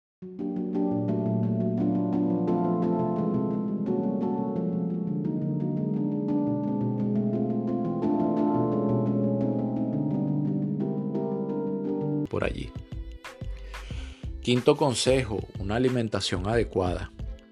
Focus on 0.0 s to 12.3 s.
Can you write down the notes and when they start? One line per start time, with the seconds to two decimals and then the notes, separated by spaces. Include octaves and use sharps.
0.22 F#3
0.39 A#3 D4 G4
0.56 F#3
0.73 A#3 D4 G4
0.91 A#2
1.08 F#3 A3
1.26 A#2
1.43 F#3 A3
1.60 F#3
1.77 B3 D4 F4
1.95 F#3
2.13 B3 D4 F4
2.30 F3
2.48 A3 C4 F4 A4
2.65 F3
2.82 A3 C4 F4 A4
2.99 C3
3.16 E3 G#3
3.34 C3
3.51 E3 G#3
3.68 G3
3.86 A#3 C#4 F#4 A4
4.03 G3
4.21 A#3 C#4 F#4 A4
4.38 C3
4.56 F3 G#3
4.73 C3
4.90 F3 G#3
5.07 D3
5.24 F#3 A#3 D#4
5.42 D3
5.60 F#3 A#3 D#4
5.77 G#3
5.94 B3 D4
6.12 G#3
6.28 B3 D4
6.47 B2
6.63 G#3 C4
6.81 B2
6.98 G#3 C4
7.15 A3
7.33 C4 F4
7.50 A3
7.67 C4 F4
7.85 E3
8.02 A3 D4 F4 A4
8.20 E3
8.37 A3 D4 F4 A4
8.54 B2
8.72 G#3 C#4
8.89 B2
9.06 G#3 C#4
9.24 A3
9.41 C4 D#4
9.59 A3
9.76 C4 D#4
9.93 D3
10.11 G3 B3
10.28 D3
10.45 G3 B3
10.62 G#3
10.80 C4 E4 G4 A#4
10.98 G#3
11.15 C4 E4 G4 A#4
11.32 G3
11.49 B3 D4 G4 A#4
11.67 G3
11.84 B3 D4 G4 A#4
12.01 D3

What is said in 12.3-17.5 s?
por allí. Quinto consejo, una alimentación adecuada.